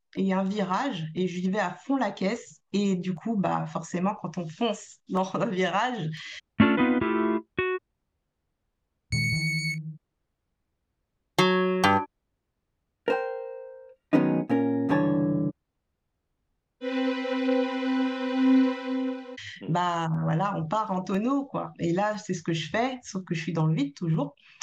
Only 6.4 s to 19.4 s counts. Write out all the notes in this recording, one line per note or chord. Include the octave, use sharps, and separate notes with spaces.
A3 C#4 D4 F4 A4
B3 C4 D#4 F4 B4
A3 E4 F4 G4
F#4
A#2 D#3 G#3 C#7
D#3 E3
F#3
G2
A#4 C5 G5
D#3 F#3 G#3 B3 C#4 D#4
A#2 C#4 A#4
C#2 G2 D3 E3 C#5 A5
C4 B4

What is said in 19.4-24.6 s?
bah, voilà, on part en tonneau, quoi. Et là, c'est ce que je fais, sauf que je suis dans le vide toujours.